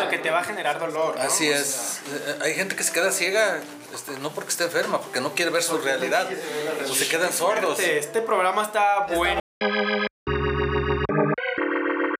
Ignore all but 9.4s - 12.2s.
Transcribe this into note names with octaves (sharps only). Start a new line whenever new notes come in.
G#3 G#4 C5 G5 B5 G#6
D2 C#3 F#4 G#4 A#5
D3 D#3 G#3 D4 G4 G#4
B4 C5 F#5
D4 E4 F#4 A#4 C5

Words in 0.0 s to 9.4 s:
lo que te va a generar dolor. ¿no? Así O es. sea, Eh, Hay gente que se queda ciega, este, no porque esté enferma, porque no quiere ver su realidad. O se realidad. quedan sordos. Este, este programa está Está bueno.